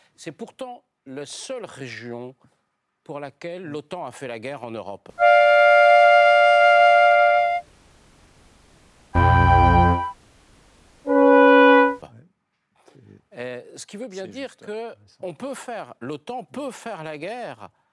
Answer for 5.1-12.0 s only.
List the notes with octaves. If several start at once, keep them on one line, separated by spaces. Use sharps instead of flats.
D5 F5
F1 B1 F2 G5 B5
C#4 B4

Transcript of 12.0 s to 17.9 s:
Euh, ce qui veut bien dire que on peut faire, l'OTAN peut faire la guerre